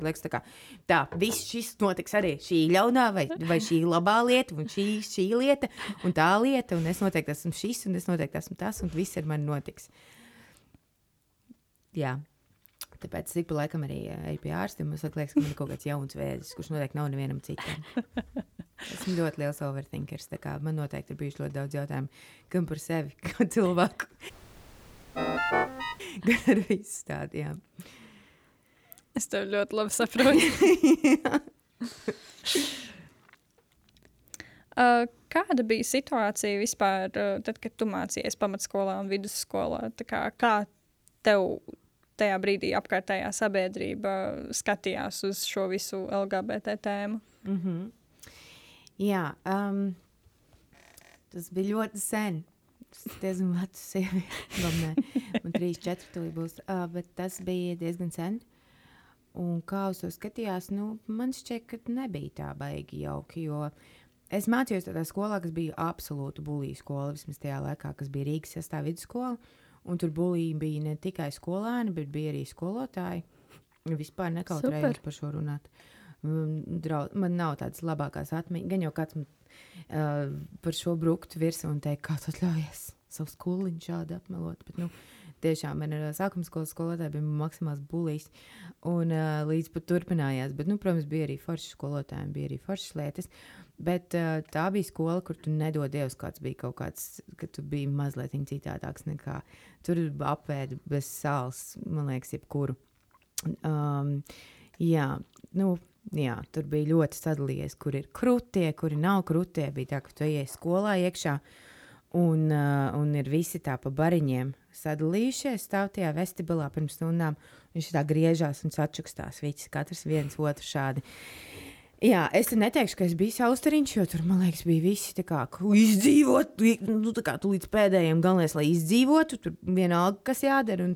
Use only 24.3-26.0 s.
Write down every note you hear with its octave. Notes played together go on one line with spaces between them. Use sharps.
E2 D#3 C4 E5 D#6
F5 A5 F6
A#2 E3 F#4 A4 D5
C4
A#5 B5 D#6